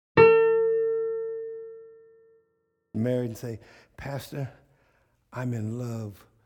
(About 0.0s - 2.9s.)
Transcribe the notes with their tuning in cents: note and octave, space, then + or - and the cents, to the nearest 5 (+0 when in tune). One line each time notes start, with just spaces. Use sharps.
A4 +45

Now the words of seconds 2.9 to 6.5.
married, and say, Pastor, I'm in love